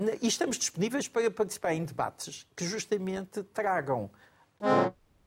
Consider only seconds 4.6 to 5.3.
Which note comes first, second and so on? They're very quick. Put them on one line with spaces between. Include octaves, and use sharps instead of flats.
G#3 C4 D3 A#2 F#3